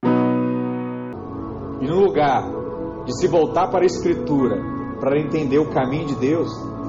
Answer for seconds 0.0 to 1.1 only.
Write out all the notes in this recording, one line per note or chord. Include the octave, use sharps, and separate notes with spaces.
B2 F#3 B3 D#4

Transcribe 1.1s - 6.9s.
E no lugar de se voltar para a Escritura, para entender o caminho de Deus,